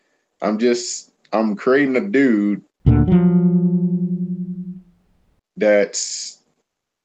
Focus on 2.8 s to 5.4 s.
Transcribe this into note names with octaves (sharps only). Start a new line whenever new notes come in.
D2 A#2 D3
F3 F#3